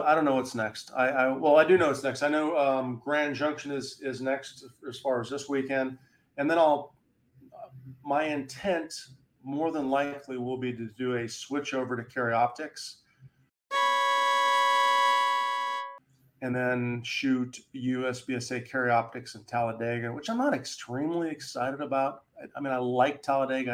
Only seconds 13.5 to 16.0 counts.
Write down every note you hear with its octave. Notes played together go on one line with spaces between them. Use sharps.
C#5 B5